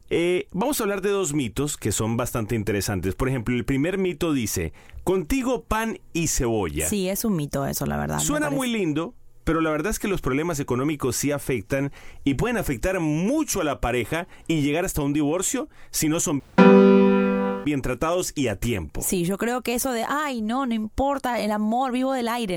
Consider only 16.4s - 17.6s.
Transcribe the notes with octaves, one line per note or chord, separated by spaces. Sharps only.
G3 B3